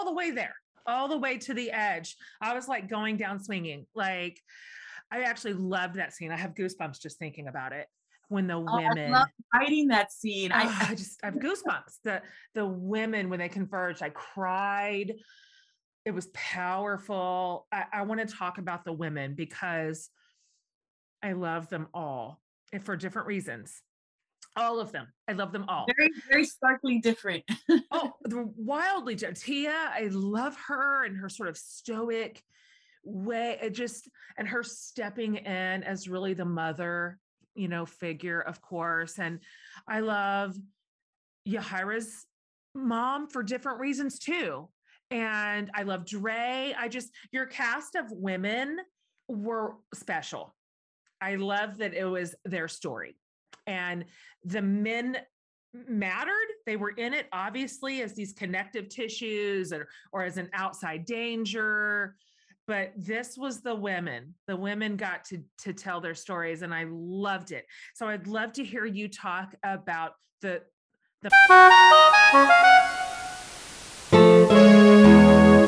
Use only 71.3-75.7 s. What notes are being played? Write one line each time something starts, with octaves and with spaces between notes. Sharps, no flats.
G5
F#4
A#5
D#5
G#5
C#4
F5
F#5
F3 A3 A4
G#3 C#5 E5
E2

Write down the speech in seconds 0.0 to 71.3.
the way there, all the way to the edge. I was like going down swinging. Like I actually loved that scene. I have goosebumps just thinking about it when the oh, women I writing that scene. I, I just I have goosebumps. The the women when they converged, I cried. It was powerful. I, I want to talk about the women because I love them all for different reasons. All of them. I love them all. Very, very starkly different. oh, wildly different. Tia, I love her and her sort of stoic way. It just, and her stepping in as really the mother, you know, figure, of course. And I love Yahaira's mom for different reasons too. And I love Dre. I just, your cast of women were special. I love that it was their story. And the men mattered. They were in it, obviously, as these connective tissues or, or as an outside danger. But this was the women. The women got to, to tell their stories, and I loved it. So I'd love to hear you talk about the, the